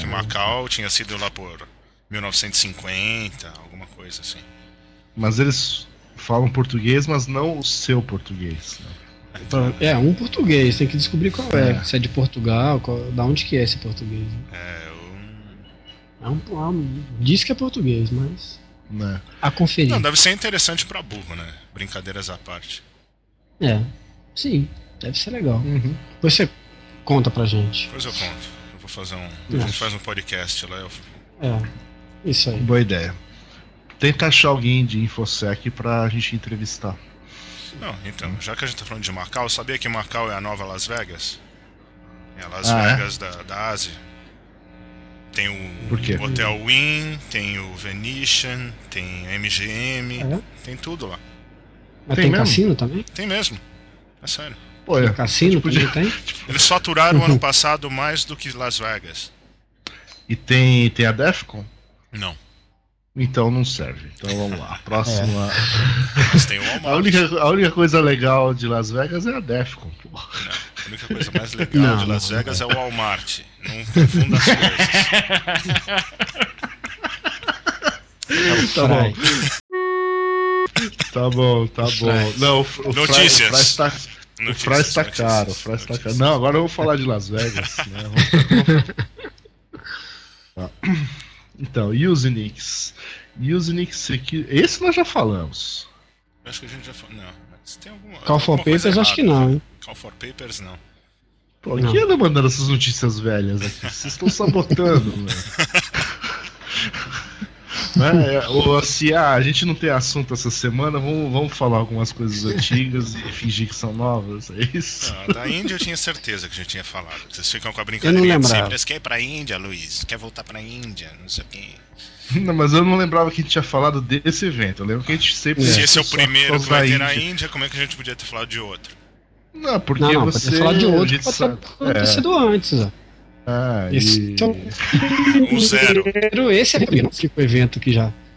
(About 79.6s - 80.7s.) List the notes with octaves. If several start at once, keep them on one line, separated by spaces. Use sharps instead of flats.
F#4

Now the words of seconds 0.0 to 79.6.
que Macau tinha sido lá por 1950, alguma coisa assim. Mas eles falam português, mas não o seu português. né? É, um português, tem que descobrir qual é. É. Se é de Portugal, qual- da onde que é esse português. É, eu... É um, é um- diz que é português, mas Né? a conferir. Não, deve ser interessante pra burro, né? Brincadeiras à parte. É, sim, deve ser legal. Uhum. Depois você conta pra gente. Depois eu conto. Eu vou fazer um. A gente faz um podcast lá. Eu... É, isso aí. Boa ideia. Tenta achar alguém de InfoSec pra gente entrevistar. Não, então, já que a gente tá falando de Macau, sabia que Macau é a nova Las Vegas? É a Las Ah, é? Vegas da, da Ásia. Tem o? Hotel Wynn, tem o Venetian, tem a MGM, É? tem tudo lá. Mas Tem tem, cassino também? Tem mesmo. É sério. Pô, é, Cassino podia- também tem? Eles faturaram ano passado mais do que Las Vegas. E tem, tem a Defcon? Não. Então não serve. Então vamos lá. Próxima. Mas tem o A, única, a única coisa legal de Las Vegas é a Defcon. Pô. Não, a única coisa mais legal Não, de Las não, Vegas é o Walmart. Não confunda as coisas. Tá bom.